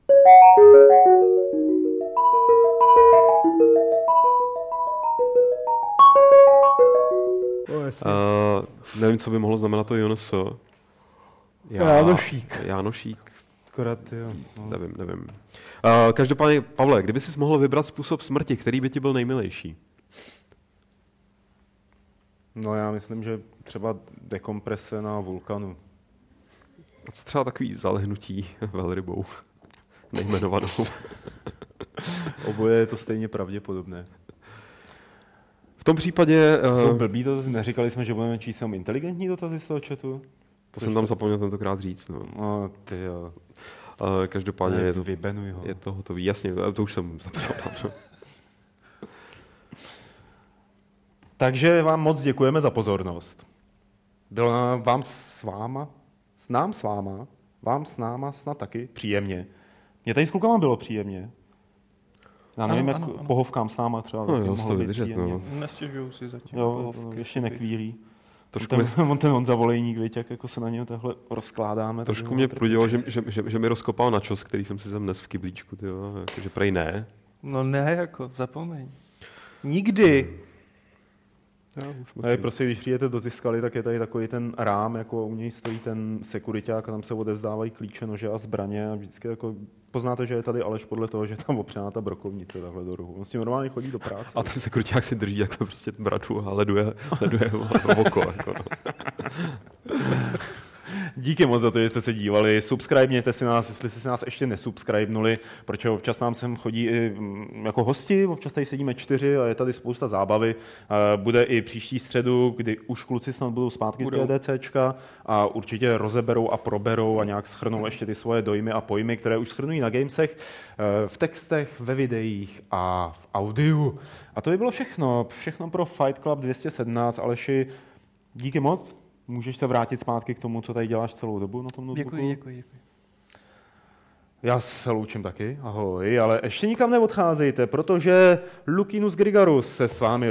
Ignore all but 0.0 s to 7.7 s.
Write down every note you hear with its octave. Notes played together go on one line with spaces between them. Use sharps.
C#5
F#5
A#5
G#4
C#5
F#5
F#4
A#4
C#5
D#4
F#4
A#4
E5
B5
A#4
A#4
E5
B5
A#4
E5
G#5
E4
A#4
E5
E5
B5
B4
B4
E5
B5
D#5
A#5
B4
B4
D#5
A#5
G#5
C#6
C#5
C#5
G#5
C#6
B4
D#5
F#4
F#4
B4